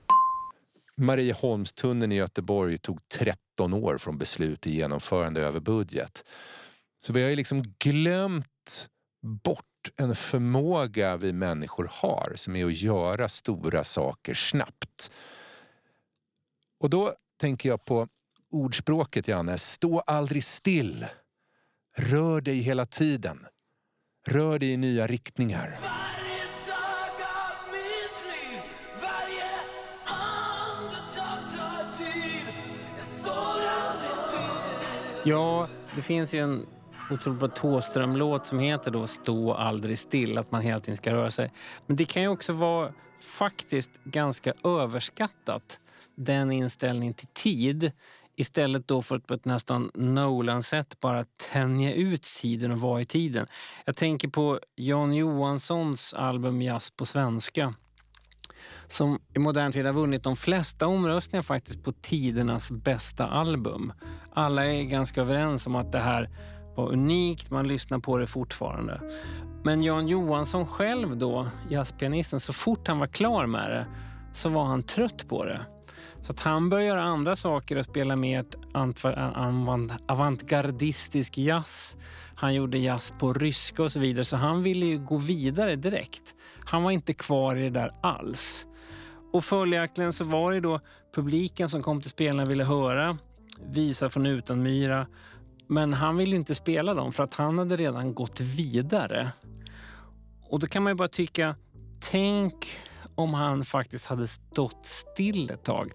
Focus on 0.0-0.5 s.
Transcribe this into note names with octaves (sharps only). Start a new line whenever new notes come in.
C6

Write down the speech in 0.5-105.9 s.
Marieholmstunneln i Göteborg tog 13 år från beslut till genomförande över budget. Så vi har ju liksom glömt bort en förmåga vi människor har som är att göra stora saker snabbt. Och då tänker jag på ordspråket, Janne. Stå aldrig still. Rör dig hela tiden. Rör dig i nya riktningar. Ja, det finns ju en otroligt bra Thåström-låt som heter då Stå aldrig still, att man hela tiden ska röra sig. Men det kan ju också vara faktiskt ganska överskattat, den inställningen till tid. Istället då för att på ett nästan Nolan-sätt bara tänja ut tiden och vara i tiden. Jag tänker på Jan Johanssons album Jazz på svenska som i modern tid har vunnit de flesta omröstningar faktiskt på tidernas bästa album. Alla är ganska överens om att det här var unikt, man lyssnar på det fortfarande. Men Jan Johansson själv då, jazzpianisten, så fort han var klar med det så var han trött på det. Så att han började göra andra saker och spela mer avantgardistisk jazz. Han gjorde jazz på ryska och så vidare, så han ville ju gå vidare direkt. Han var inte kvar i det där alls. Och följaktligen så var det då publiken som kom till spelarna ville höra visa från Utanmyra. Men han ville inte spela dem för att han hade redan gått vidare. Och då kan man ju bara tycka, tänk om han faktiskt hade stått still ett tag.